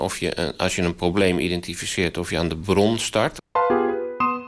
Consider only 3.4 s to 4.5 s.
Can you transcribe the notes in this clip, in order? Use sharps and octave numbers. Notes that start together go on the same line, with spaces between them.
B4 F5 A5 C6
B3 F4 G4 G#4
B4
B3 C6 D#6 E7